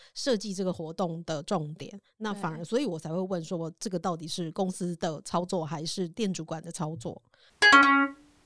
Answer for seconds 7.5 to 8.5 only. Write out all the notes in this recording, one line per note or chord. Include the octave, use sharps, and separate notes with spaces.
G#4
C#4
C#4